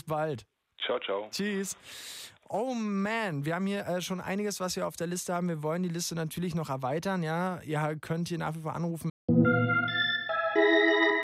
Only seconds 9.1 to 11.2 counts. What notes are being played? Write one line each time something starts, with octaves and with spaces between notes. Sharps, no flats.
A#2 E3 B3
F5
A6
E5 G#5
E4 G#4 B5 A#6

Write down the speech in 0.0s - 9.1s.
bald. Ciao, ciao. Tschüss. Oh man, wir haben hier äh, schon einiges, was wir auf der Liste haben. Wir wollen die Liste natürlich noch erweitern. Ja, ihr könnt hier nach wie vor anrufen,